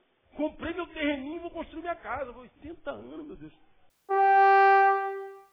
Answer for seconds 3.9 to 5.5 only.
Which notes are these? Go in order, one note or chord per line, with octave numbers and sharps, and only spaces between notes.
G4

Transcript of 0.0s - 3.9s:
Comprei meu terreninho vou construir minha casa. 80 anos, meu Deus.